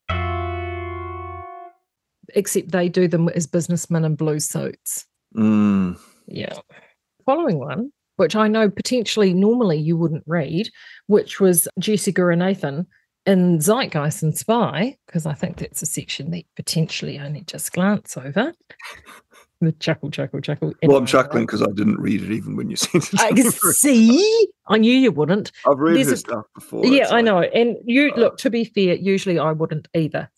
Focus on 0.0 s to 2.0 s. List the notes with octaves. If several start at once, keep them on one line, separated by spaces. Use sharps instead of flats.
F2 F4 F#4 E5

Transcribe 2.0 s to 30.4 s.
except they do them as businessmen in blue suits. Mm. Yeah. Following one, which I know potentially normally you wouldn't read, which was Jessica and Nathan in Zeitgeist and Spy, because I think that's a section that potentially only just glance over. The chuckle, chuckle, chuckle. Well, I'm chuckling because I didn't read it even when you sent it. I see. I knew you wouldn't. I've read There's her a- stuff before. Yeah, I like- know. And you look, to be fair, usually I wouldn't either.